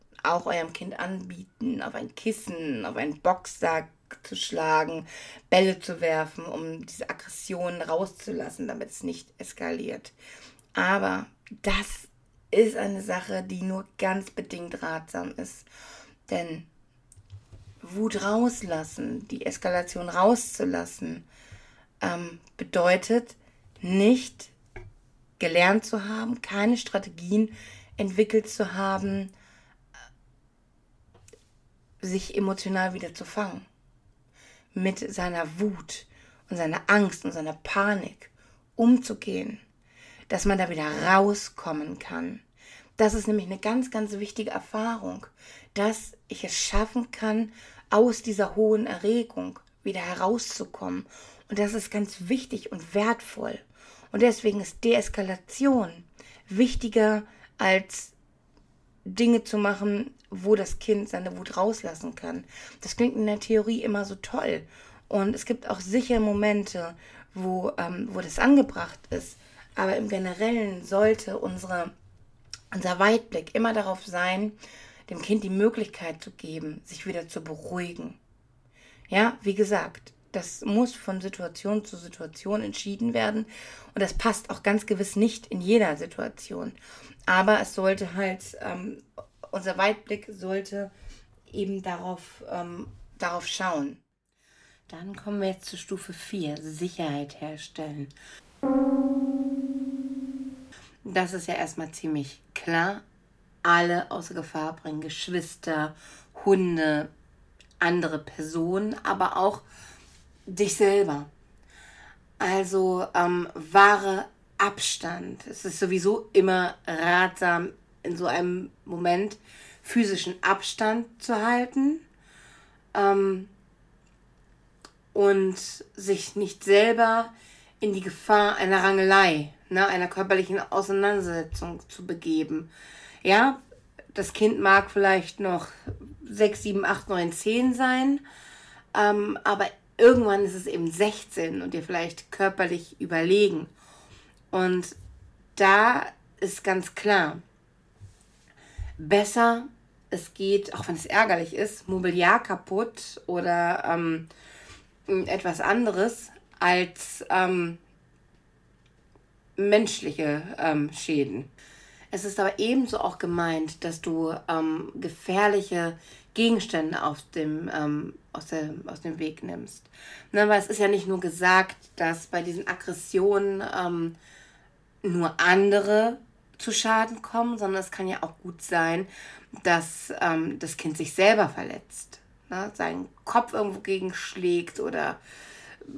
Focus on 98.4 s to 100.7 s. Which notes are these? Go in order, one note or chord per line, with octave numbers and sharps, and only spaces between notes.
C4 C#4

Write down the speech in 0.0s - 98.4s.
auch eurem Kind anbieten, auf ein Kissen, auf einen Boxsack zu schlagen, Bälle zu werfen, um diese Aggression rauszulassen, damit es nicht eskaliert. Aber das ist eine Sache, die nur ganz bedingt ratsam ist. Denn Wut rauslassen, die Eskalation rauszulassen, ähm, bedeutet nicht gelernt zu haben, keine Strategien entwickelt zu haben, sich emotional wieder zu fangen. Mit seiner Wut und seiner Angst und seiner Panik umzugehen, dass man da wieder rauskommen kann. Das ist nämlich eine ganz, ganz wichtige Erfahrung, dass ich es schaffen kann, aus dieser hohen Erregung wieder herauszukommen. Und das ist ganz wichtig und wertvoll. Und deswegen ist Deeskalation wichtiger als Dinge zu machen, wo das Kind seine Wut rauslassen kann. Das klingt in der Theorie immer so toll. Und es gibt auch sicher Momente, wo, ähm, wo das angebracht ist. Aber im Generellen sollte unsere, unser Weitblick immer darauf sein, dem Kind die Möglichkeit zu geben, sich wieder zu beruhigen. Ja, wie gesagt, das muss von Situation zu Situation entschieden werden und das passt auch ganz gewiss nicht in jeder Situation. Aber es sollte halt, ähm, unser Weitblick sollte eben darauf, ähm, darauf schauen. Dann kommen wir jetzt zu Stufe 4, Sicherheit herstellen.